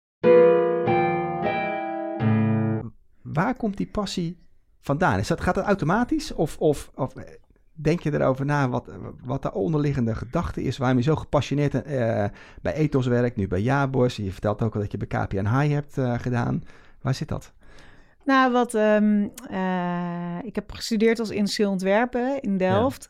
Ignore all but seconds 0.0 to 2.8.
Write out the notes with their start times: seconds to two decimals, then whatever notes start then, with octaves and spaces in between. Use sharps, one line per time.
0.23 F3 G#3 A#3 B4
0.86 D#2 F3 G5
1.42 G#3 E4 D#5 G5
2.20 A2 C#3